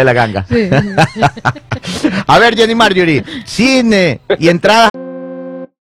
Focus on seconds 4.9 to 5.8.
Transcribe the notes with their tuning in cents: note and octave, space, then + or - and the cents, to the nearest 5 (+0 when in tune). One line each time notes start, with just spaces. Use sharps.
F3 +40 C4 +0